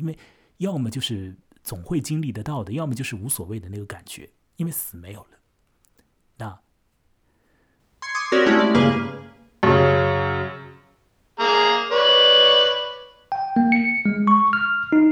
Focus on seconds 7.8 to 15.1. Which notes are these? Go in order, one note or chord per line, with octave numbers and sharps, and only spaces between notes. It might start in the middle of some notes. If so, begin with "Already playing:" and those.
C6 G#6 C#7
C6 D6 D#6 G#6
C4 C#4 F#4 G4 A#4 D5
G#3 A3 C#4 E4
D5
G2 C#3 A#3 G#4 B4 F6
F#2 C#3
A#3 G#4 A#5
B4 C#5 D5
G5
A#3
C#7
G#3
C#6
F6
D#4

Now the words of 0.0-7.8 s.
因为要么就是总会经历得到的，要么就是无所谓的那个感觉。因为死没有了，那，